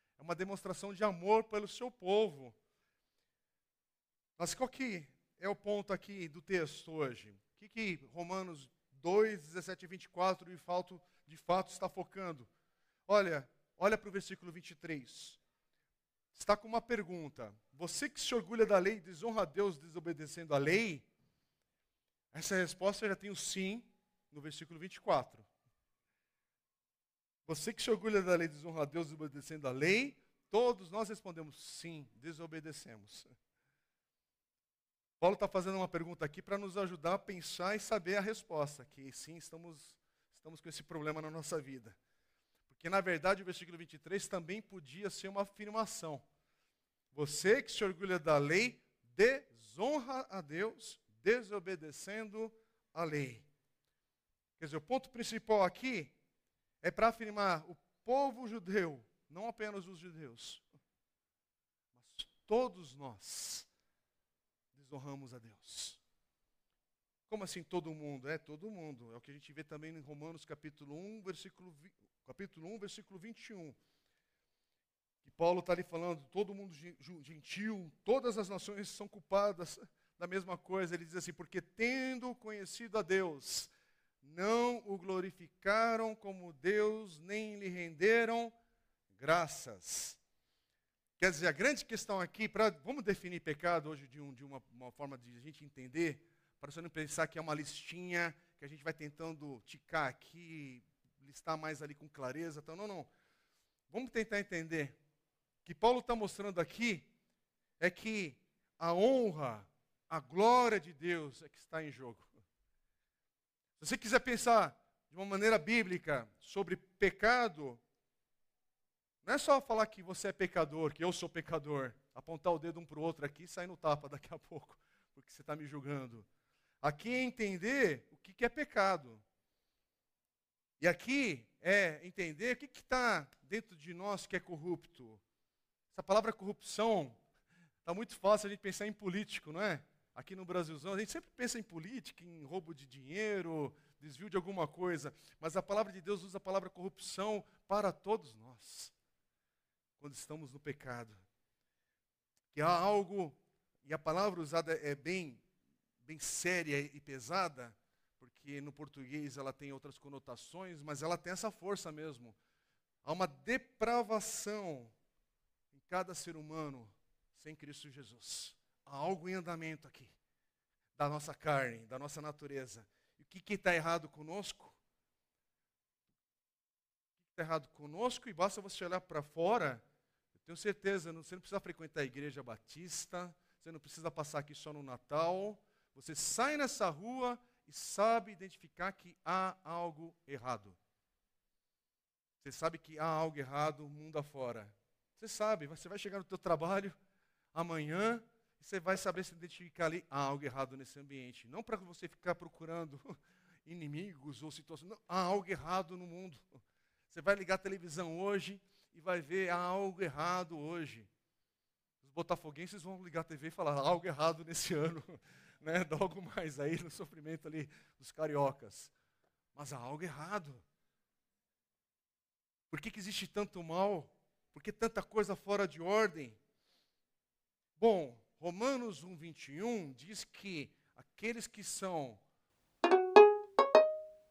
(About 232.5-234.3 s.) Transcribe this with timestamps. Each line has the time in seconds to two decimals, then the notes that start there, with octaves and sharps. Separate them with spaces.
232.84 F4
232.91 F#4
233.16 G#4
233.59 C#5
233.75 D#5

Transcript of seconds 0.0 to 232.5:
é uma demonstração de amor pelo seu povo. Mas qual que é o ponto aqui do texto hoje? O que, que Romanos 2, 17 e 24 de fato, de fato está focando? Olha, olha para o versículo 23. Está com uma pergunta. Você que se orgulha da lei desonra a Deus desobedecendo a lei? Essa resposta já tem o sim no versículo 24. Você que se orgulha da lei desonra a Deus desobedecendo a lei? Todos nós respondemos sim, desobedecemos. Paulo está fazendo uma pergunta aqui para nos ajudar a pensar e saber a resposta, que sim, estamos, estamos com esse problema na nossa vida. Porque, na verdade, o versículo 23 também podia ser uma afirmação. Você que se orgulha da lei, desonra a Deus, desobedecendo a lei. Quer dizer, o ponto principal aqui é para afirmar o povo judeu, não apenas os judeus, mas todos nós desonramos a Deus. Como assim todo mundo? É todo mundo. É o que a gente vê também em Romanos capítulo 1, versículo, capítulo 1, versículo 21. Que Paulo está ali falando, todo mundo gentil, todas as nações são culpadas da mesma coisa. Ele diz assim, porque tendo conhecido a Deus, não o glorificaram como Deus, nem lhe renderam graças. Quer dizer, a grande questão aqui, pra, vamos definir pecado hoje de, um, de uma, uma, forma de a gente entender, para você não pensar que é uma listinha que a gente vai tentando ticar aqui, listar mais ali com clareza. Então, não, não. Vamos tentar entender. O que Paulo está mostrando aqui é que a honra, a glória de Deus é que está em jogo. Se você quiser pensar de uma maneira bíblica sobre pecado, não é só falar que você é pecador, que eu sou pecador, apontar o dedo um para o outro aqui e sair no tapa daqui a pouco, porque você está me julgando. Aqui é entender o que, que é pecado. E aqui é entender o que está dentro de nós que é corrupto. Essa palavra corrupção está muito fácil a gente pensar em político, não é? Aqui no Brasilzão, a gente sempre pensa em política, em roubo de dinheiro, desvio de alguma coisa, mas a palavra de Deus usa a palavra corrupção para todos nós quando estamos no pecado. Que há algo, e a palavra usada é bem, bem séria e pesada, porque no português ela tem outras conotações, mas ela tem essa força mesmo. Há uma depravação em cada ser humano sem Cristo Jesus. Há algo em andamento aqui, da nossa carne, da nossa natureza. E o que está errado conosco? O que está errado conosco? E basta você olhar para fora tenho certeza, você não precisa frequentar a igreja batista, você não precisa passar aqui só no Natal. Você sai nessa rua e sabe identificar que há algo errado. Você sabe que há algo errado mundo afora. Você sabe, você vai chegar no teu trabalho amanhã você vai saber se identificar ali há algo errado nesse ambiente. Não para você ficar procurando inimigos ou situações. Não, há algo errado no mundo. Você vai ligar a televisão hoje e vai ver há algo errado hoje. Os botafoguenses vão ligar a TV e falar há algo errado nesse ano, né? Dá algo mais aí no sofrimento ali dos cariocas. Mas há algo errado. Por que, que existe tanto mal? Por que tanta coisa fora de ordem? Bom, Romanos 1:21 diz que aqueles que são